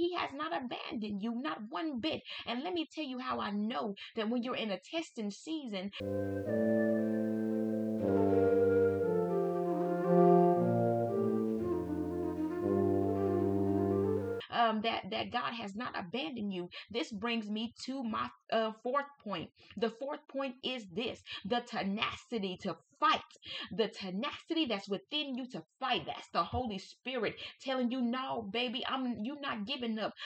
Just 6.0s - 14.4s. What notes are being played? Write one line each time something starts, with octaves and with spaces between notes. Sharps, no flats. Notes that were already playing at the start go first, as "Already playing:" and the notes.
Already playing: G2 C5
A2 D5 D#5
C5
G2 C5
A#4
A4
A#4
G2
F3 A4
G4
G4
F4
D#4
G4
F4
F3 G4
A#2 A#4
A2 G4
F2 F4
D#4
D4
D#4
F4
D#4
D#4
F4
G2 F4
A4
G4
F4
D#4
D#4
D#4
F4
G4
A4
C5
A#4